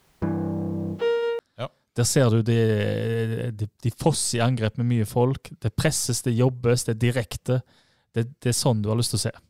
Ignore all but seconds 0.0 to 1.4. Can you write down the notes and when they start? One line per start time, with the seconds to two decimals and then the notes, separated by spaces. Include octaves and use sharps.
0.22 G2 E3
0.99 A#4